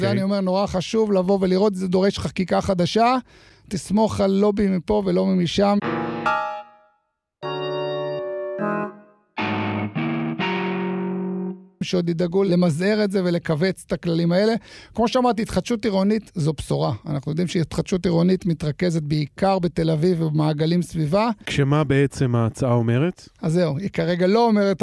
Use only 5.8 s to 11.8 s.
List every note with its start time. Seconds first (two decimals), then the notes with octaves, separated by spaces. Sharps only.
5.82 D2 A#2 E3
6.26 D#5 G#5 A5 D6 E6 F6
7.43 D3 F#3 C#4 D5 A#5
8.59 E3 G#3 D#4 E4
9.38 G#2 F#3 A3 D#4 F#4 A5
9.95 D#3 A#3 E4
10.39 F#3 F4 G4 F#5 A#5